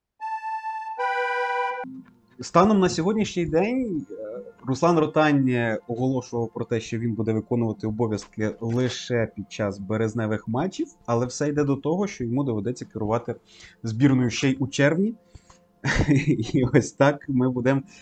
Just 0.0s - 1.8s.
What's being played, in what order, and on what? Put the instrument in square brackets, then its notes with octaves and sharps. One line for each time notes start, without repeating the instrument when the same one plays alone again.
[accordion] A5
B4 G5 B5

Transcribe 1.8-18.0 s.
станом на сьогоднішній день е, Руслан Ротань оголошував про те, що він буде виконувати обов'язки лише під час березневих матчів, але все йде до того, що йому доведеться керувати збірною ще й у червні. І ось так ми будемо